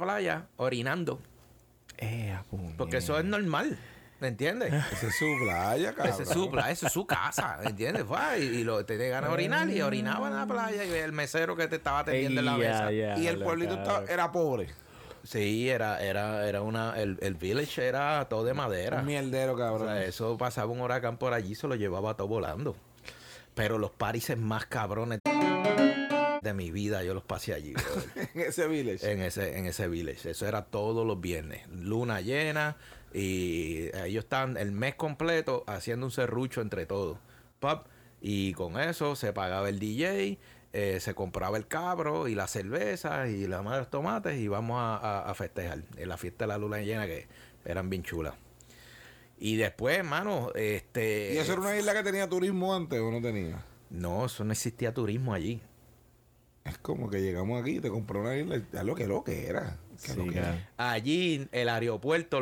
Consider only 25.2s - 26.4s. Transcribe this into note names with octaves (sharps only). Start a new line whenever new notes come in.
D4
F#3
G#3
C#4
D4